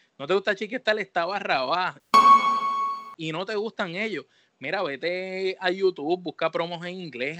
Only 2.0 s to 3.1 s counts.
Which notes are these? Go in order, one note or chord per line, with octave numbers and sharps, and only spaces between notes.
C#6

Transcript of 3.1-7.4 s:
Y no te gustan ellos. Mira, vete a YouTube, busca promos en inglés.